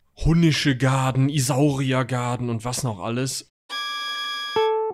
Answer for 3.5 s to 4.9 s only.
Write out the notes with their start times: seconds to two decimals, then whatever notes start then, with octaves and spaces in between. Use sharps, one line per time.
3.70 D6 G#6
4.56 A4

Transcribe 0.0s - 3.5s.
Hunnische Garden, Isauriergarden und was noch alles.